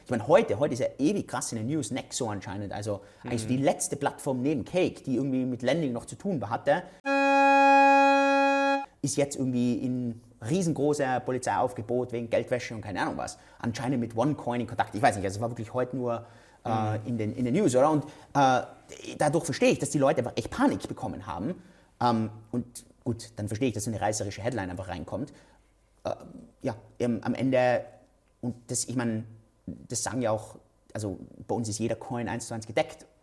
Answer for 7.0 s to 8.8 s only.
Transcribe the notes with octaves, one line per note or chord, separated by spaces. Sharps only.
C#4 G#5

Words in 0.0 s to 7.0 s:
Ich meine, heute, heute ist ja ewig krass in den News, Nexo anscheinend, also mhm. eigentlich die letzte Plattform neben Cake, die irgendwie mit Lending noch zu tun hatte,